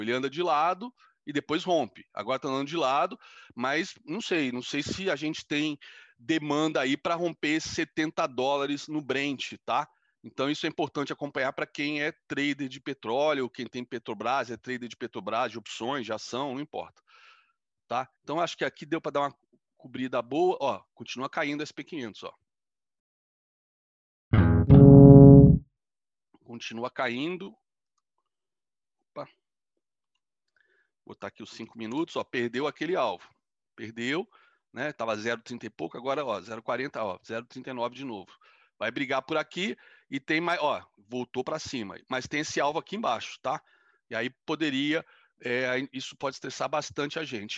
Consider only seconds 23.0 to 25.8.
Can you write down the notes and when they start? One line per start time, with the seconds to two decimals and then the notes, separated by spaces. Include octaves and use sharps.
24.33 E2 G#2
24.70 D#1 B1 C#3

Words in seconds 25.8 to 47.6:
Continua caindo. Opa. Vou botar aqui os 5 minutos, ó, perdeu aquele alvo perdeu, né? Tava 0,30 e pouco, agora, ó, 0,40, ó, 0,39 de novo. Vai brigar por aqui e tem mais, ó, voltou para cima, mas tem esse alvo aqui embaixo, tá? E aí poderia, é, isso pode estressar bastante a gente.